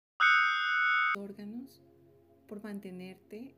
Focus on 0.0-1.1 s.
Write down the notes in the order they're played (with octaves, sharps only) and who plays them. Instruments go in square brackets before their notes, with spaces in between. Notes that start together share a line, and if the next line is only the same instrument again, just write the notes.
[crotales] D#6 E6 F#6 G6 C7 C#7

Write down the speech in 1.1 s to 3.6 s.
órganos por mantenerte